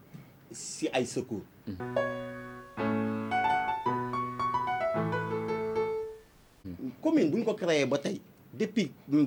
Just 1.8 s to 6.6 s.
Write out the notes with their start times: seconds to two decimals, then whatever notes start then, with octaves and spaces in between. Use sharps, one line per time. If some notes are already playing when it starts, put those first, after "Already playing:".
Already playing: B2 B3
1.96 C#5
2.77 A2 A3 C#4
3.31 F#5
3.44 A5
3.50 F#5
3.68 A5
3.86 B2 B3 B5
4.13 C#6
4.39 C#6
4.54 B5
4.67 F#5
4.80 E5
4.94 A2 E3 A3
5.12 B4
5.31 A4
5.48 A4
5.75 A4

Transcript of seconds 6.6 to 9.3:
Commune bu ñu ko créé ba tey depuis